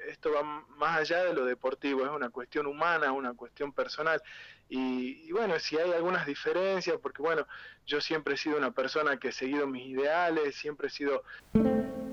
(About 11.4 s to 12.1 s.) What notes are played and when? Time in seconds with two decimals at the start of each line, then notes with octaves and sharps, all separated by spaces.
11.55 A3
11.60 D4
11.64 C4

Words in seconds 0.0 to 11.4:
esto va más allá de lo deportivo, es una cuestión humana, una cuestión personal. Y, bueno, si hay algunas diferencias, porque bueno, yo siempre he sido una persona que he seguido mis ideales, siempre he sido